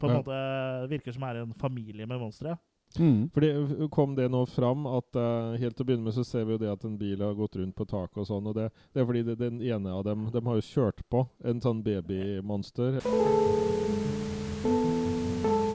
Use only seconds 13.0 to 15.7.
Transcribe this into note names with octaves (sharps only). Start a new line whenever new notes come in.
A3 B4
A4
G#4
D3 A4
F#2
F#2
G#3
D3
E2
E2
B3 A4
E3
F#2
F#2
G#3 A4